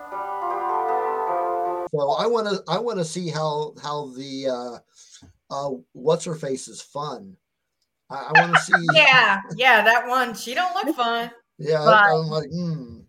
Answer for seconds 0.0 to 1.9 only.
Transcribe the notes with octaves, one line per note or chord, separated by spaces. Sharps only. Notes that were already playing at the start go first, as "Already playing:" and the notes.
Already playing: B3 D4
G3
F4
B3 G4
A4
B3 A4
E5
F3
F3